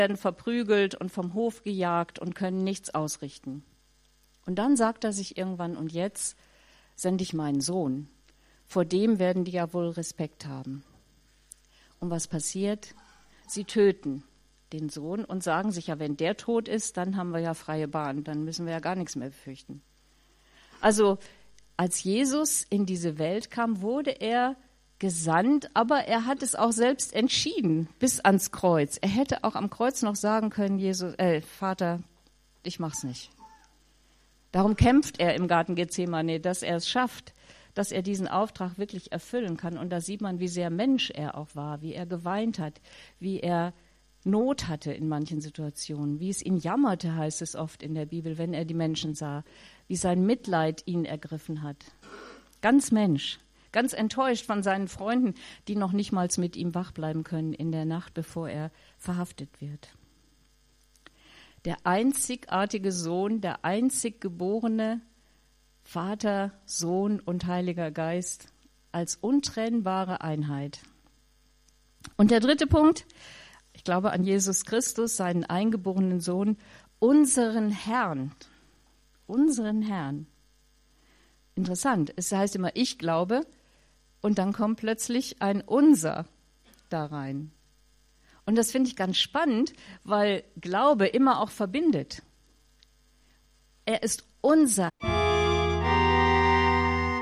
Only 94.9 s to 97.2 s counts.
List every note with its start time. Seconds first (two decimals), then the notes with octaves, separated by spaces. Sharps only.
95.03 E2 A3 F4 G#4 E5 D6
95.83 B3 G4 A#5 C6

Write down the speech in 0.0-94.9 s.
werden verprügelt und vom Hof gejagt und können nichts ausrichten. Und dann sagt er sich irgendwann, und jetzt sende ich meinen Sohn. Vor dem werden die ja wohl Respekt haben. Und was passiert? Sie töten den Sohn und sagen sich ja, wenn der tot ist, dann haben wir ja freie Bahn, dann müssen wir ja gar nichts mehr befürchten. Also als Jesus in diese Welt kam, wurde er gesandt, aber er hat es auch selbst entschieden bis ans Kreuz. Er hätte auch am Kreuz noch sagen können, Jesus, äh, Vater, ich mach's nicht. Darum kämpft er im Garten Gethsemane, dass er es schafft, dass er diesen Auftrag wirklich erfüllen kann. Und da sieht man, wie sehr Mensch er auch war, wie er geweint hat, wie er Not hatte in manchen Situationen, wie es ihn jammerte, heißt es oft in der Bibel, wenn er die Menschen sah, wie sein Mitleid ihn ergriffen hat. Ganz Mensch, ganz enttäuscht von seinen Freunden, die noch nicht mal mit ihm wach bleiben können in der Nacht, bevor er verhaftet wird der einzigartige Sohn, der einzig geborene Vater, Sohn und Heiliger Geist als untrennbare Einheit. Und der dritte Punkt, ich glaube an Jesus Christus, seinen eingeborenen Sohn, unseren Herrn, unseren Herrn. Interessant, es heißt immer, ich glaube, und dann kommt plötzlich ein unser da rein. Und das finde ich ganz spannend, weil Glaube immer auch verbindet. Er ist unser